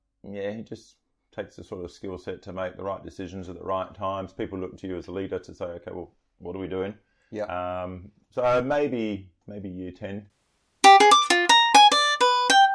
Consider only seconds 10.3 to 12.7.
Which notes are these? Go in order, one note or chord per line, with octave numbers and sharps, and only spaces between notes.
G4
G#4
D6
F4
A#5
G#5
D5
B4
G5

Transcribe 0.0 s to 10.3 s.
yeah, he just takes a sort of skill set to make the right decisions at the right times. People look to you as a leader to say, okay, well, what are we doing? Yeah. Um, so maybe maybe year ten.